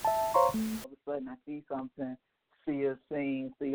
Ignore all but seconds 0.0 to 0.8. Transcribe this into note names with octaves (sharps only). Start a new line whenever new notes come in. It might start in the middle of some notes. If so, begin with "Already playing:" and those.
E5 A5
C5 C#5 F5 A#5 C6 C#6
A3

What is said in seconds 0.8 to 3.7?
of a sudden I see something, see a scene, see